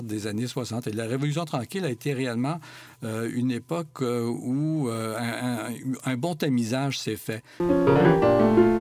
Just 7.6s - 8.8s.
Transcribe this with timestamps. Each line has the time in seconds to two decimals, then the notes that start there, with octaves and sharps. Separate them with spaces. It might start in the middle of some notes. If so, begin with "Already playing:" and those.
Already playing: F3
7.69 C#4
7.87 C#3 A#4
7.96 D3
8.00 F3
8.05 E3 G4
8.22 A#2 D4
8.39 A3
8.57 F4